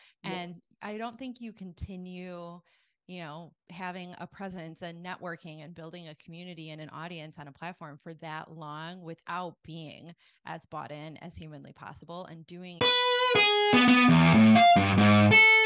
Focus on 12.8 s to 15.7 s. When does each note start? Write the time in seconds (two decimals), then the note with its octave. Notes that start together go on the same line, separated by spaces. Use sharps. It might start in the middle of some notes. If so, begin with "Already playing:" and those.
12.82 B4
13.36 G#4
13.74 B3
13.88 B3
14.09 E2
14.34 A2
14.55 F5
14.76 G2
14.98 G#2
15.31 A4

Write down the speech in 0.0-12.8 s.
Yes. And I don't think you continue you know, having a presence and networking and building a community and an audience on a platform for that long without being as bought in as humanly possible and doing